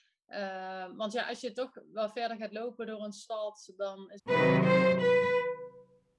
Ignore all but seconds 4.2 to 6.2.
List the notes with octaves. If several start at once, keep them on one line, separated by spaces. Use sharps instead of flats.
C3 D#3 F#3 B4
C5
B4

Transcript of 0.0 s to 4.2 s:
Uh, want ja, als je toch wel verder gaat lopen door een stad, dan is